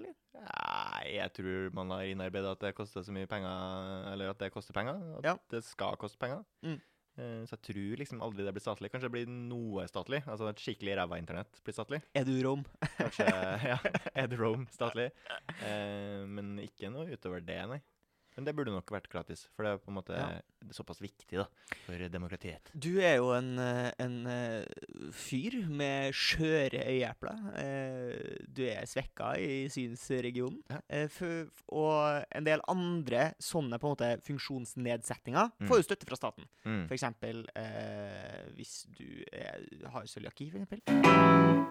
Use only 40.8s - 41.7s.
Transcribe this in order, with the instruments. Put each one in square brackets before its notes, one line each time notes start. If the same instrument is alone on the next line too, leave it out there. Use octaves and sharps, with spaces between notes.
[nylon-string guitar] D2 [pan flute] C#4
[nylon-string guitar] G#2 F#3 G4 [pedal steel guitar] E3 E4